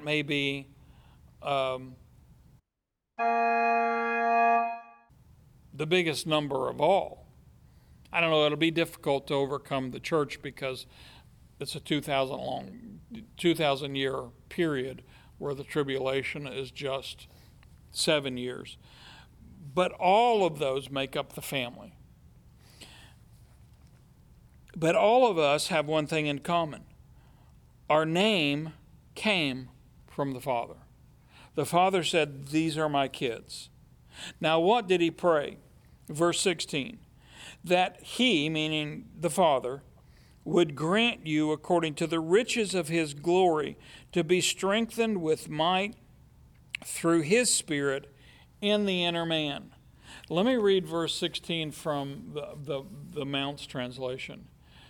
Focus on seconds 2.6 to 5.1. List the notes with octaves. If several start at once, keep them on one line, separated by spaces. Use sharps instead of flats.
A#3 G#5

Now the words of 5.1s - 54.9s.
the biggest number of all. I don't know, it'll be difficult to overcome the church because it's a 2,000 long, 2,000 year period where the tribulation is just seven years. But all of those make up the family. But all of us have one thing in common our name came from the Father. The Father said, These are my kids. Now, what did he pray? Verse 16 that he, meaning the Father, would grant you, according to the riches of his glory, to be strengthened with might through his Spirit in the inner man. Let me read verse 16 from the, the, the Mounce translation.